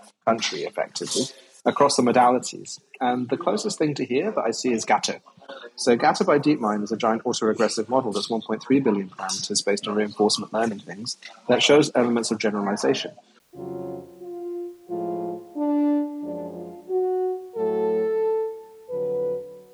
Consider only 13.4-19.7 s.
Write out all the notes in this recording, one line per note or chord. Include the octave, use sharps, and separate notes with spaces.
F2 C#3 F#3 F4
F4
A2 F3 G#3 F4
D4
F#2 F3 G#3 D4
F4
F#4
A2 F#3 A3 A4
F2 D3 F#3 B4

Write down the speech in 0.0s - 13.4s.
country, effectively, across the modalities. And the closest thing to here that I see is Gato. So Gato by DeepMind is a giant autoregressive model that's 1.3 billion parameters based on reinforcement learning things that shows elements of generalization.